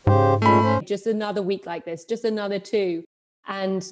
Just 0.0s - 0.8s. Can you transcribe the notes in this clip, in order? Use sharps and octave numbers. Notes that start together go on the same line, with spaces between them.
G#2 C#3 G4 C5
A#2 G#3 A3 C#4 B5
C#4 C5